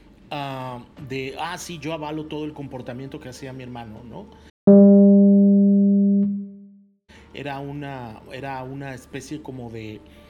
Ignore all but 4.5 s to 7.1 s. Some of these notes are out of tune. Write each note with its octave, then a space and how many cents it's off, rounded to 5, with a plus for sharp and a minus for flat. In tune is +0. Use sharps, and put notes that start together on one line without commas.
G3 +30